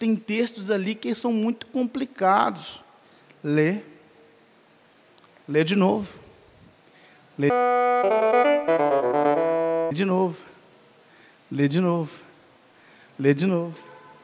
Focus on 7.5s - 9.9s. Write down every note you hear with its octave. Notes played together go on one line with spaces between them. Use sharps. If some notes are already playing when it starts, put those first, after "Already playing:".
Already playing: B3
G3
A3
A3
B3
D4
E3
D3
C#3
B2
D3
D3
E3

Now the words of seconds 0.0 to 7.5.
tem textos ali que são muito complicados. Lê. Lê de novo. Lê